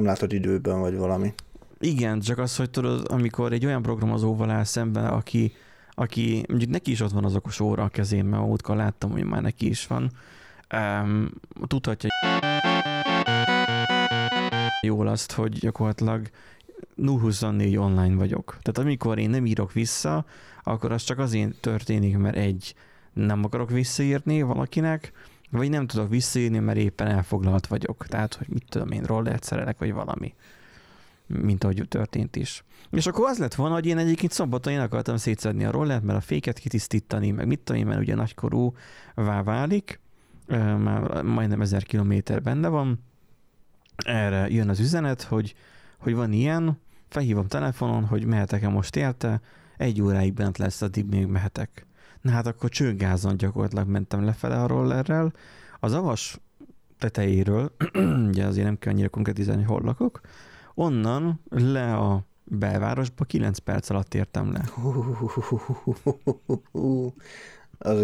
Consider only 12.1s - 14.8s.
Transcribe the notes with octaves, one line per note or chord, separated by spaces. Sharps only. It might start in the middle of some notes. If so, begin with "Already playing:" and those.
Already playing: F#5
F3 A3 C#4
D3 G5
F3 A3 C#4
D3
F3 A3 C#4
A#2 F#5
F#3 B3
A#2
F#3 B3
A#2
F#3 B3
A#2 G5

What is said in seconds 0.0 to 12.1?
látod időben, vagy valami. Igen, csak az, hogy tudod, amikor egy olyan programozóval áll szemben, aki, aki mondjuk neki is ott van az okos óra a kezén, mert múltkor láttam, hogy már neki is van, tudhatja